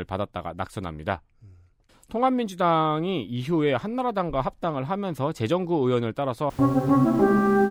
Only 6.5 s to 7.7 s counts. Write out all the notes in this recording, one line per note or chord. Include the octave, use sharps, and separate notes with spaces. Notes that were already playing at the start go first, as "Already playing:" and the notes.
C3 C#4
C#3 C4
C4 C#4
A#3 E4
G#3 G4